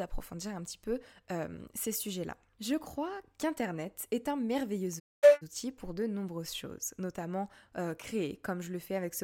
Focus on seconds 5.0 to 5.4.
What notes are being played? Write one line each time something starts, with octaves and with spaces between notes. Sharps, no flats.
D5